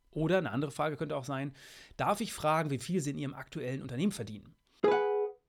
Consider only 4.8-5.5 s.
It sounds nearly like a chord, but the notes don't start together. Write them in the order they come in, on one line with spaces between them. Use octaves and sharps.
G#4 B4 F#5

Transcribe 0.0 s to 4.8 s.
Oder eine andere Frage könnte auch sein, darf ich fragen, wie viel Sie in Ihrem aktuellen Unternehmen verdienen?